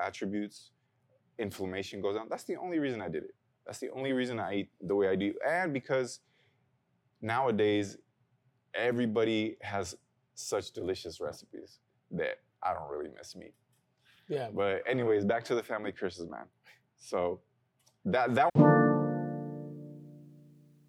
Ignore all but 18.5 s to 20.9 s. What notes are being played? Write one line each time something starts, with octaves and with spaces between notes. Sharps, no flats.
D3 D#3 F3 A#3 D4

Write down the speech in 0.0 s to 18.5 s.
attributes. Inflammation goes down. That's the only reason I did it. That's the only reason I eat the way I do. And because nowadays, everybody has such delicious recipes that I don't really miss meat. Yeah. But anyways, back to the family curses, man. So that that